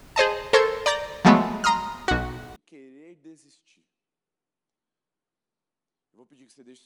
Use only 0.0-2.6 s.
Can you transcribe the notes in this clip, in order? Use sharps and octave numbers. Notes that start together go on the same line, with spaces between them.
G#4 C5 D#5 A5
A4 A#4 C5 C#6 G#6
D5 A#5 G6 A#6
F3 F#3 G#3 A3 B3
A#5 C6 D#6 F6
B1 F#4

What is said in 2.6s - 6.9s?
querer desistir. Eu vou pedir que você deixe